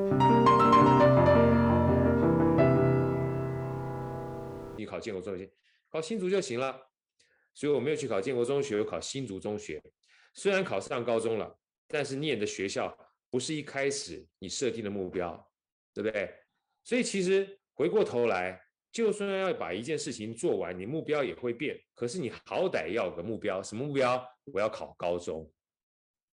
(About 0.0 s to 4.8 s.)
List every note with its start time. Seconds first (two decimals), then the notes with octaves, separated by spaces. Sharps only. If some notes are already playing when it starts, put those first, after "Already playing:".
Already playing: G3
0.11 C3
0.20 A#5
0.29 A#3
0.46 A#3 C6
0.60 E6
0.64 A#3
0.72 C6
0.81 C3
0.86 A#5
1.00 C3 D5
1.17 F2
1.26 D5
1.35 A#3
1.52 A#3
1.69 F2
1.88 C3
2.05 A#3
2.22 E3
2.40 E3
2.58 C3 E5
2.76 C3